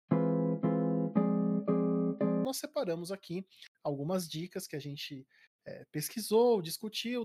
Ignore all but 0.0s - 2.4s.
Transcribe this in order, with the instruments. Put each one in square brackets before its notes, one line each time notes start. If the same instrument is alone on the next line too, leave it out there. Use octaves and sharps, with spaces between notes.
[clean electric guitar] E3 G#3 C4 F4 B4
E3 G#3 C4 F4 B4
F3 G#3 C4 G#4 D5
F3 G#3 C4 G#4 D5
F3 G#3 C4 G#4 D5